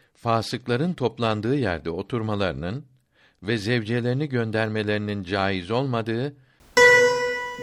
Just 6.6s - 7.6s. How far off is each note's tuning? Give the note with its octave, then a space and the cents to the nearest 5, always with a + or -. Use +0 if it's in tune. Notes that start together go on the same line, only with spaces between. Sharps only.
B4 -10